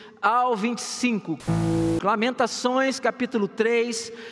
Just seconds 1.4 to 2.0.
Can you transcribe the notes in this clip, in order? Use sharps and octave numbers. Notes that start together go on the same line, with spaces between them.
A1